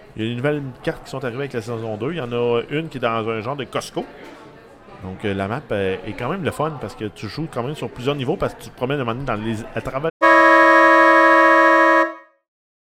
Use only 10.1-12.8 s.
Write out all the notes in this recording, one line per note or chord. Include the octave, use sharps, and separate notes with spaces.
E4 C#5 D#5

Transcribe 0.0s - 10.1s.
Il y a des nouvelles cartes qui sont arrivées avec la saison 2. Il y en a une qui est dans un genre de Costco. Donc euh, la map euh, est quand même le fun parce que tu joues quand même sur plusieurs niveaux parce que tu te promènes à, un dans les, à travers